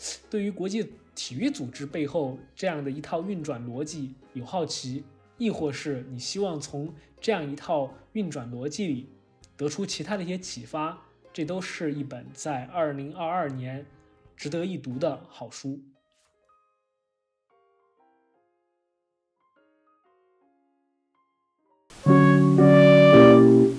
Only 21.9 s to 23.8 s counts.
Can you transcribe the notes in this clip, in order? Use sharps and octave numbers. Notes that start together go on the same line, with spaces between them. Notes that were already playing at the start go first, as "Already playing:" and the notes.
D3 F#3 C#4 F#4 C#5
D3 F#3 C#4 F#4 D5
B2 A#3 C#4 E4 G4